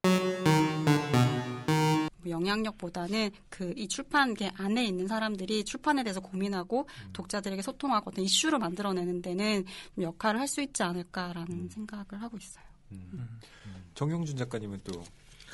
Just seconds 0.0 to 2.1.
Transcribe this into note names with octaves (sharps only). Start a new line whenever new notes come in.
F#3
D#3
D3
B2
D#3